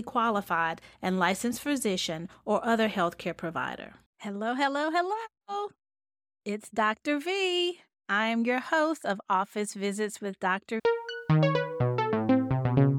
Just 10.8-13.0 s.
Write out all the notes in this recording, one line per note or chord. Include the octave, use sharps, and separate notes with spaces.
A#4
F#6
D#3
C#5
B4
B2
A4
A2
C4
C3
B2
C#3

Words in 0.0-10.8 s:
qualified and licensed physician or other healthcare provider. Hello, hello, hello. It's Dr. V. I am your host of Office Visits with Dr.